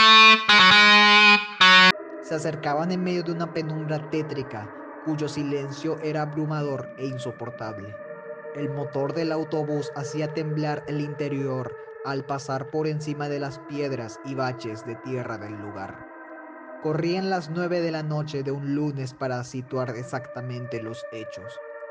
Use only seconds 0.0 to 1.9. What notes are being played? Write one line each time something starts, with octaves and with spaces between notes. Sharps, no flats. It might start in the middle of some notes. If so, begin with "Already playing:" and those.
Already playing: A3
G#3
F#3
G#3
F#3